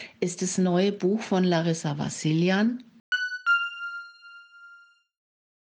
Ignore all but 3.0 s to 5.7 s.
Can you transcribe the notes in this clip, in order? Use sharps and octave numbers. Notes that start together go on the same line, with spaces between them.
F#6
F6